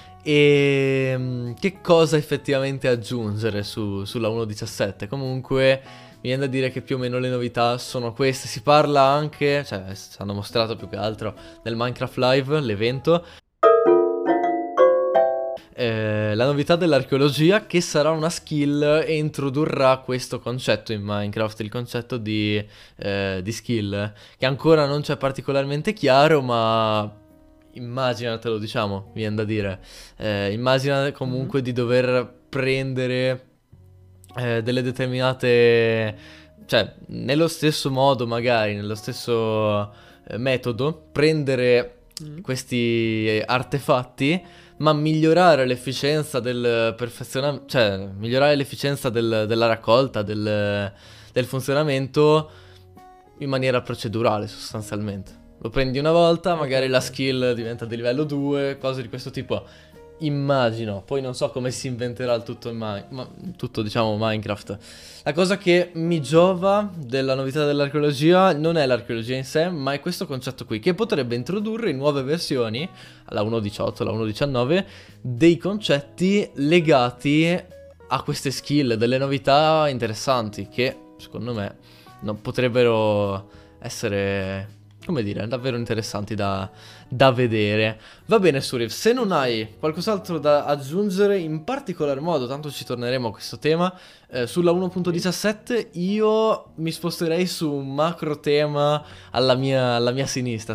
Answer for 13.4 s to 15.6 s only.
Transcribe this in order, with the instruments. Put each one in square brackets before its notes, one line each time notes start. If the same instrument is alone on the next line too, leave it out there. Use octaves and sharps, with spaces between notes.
[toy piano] A4 A#4 D5 E5 D#6
C#4 F4 A4
C#4 E4 C#5 F5
F5
F#4 C5 D5 C#6
C#5 E5 G5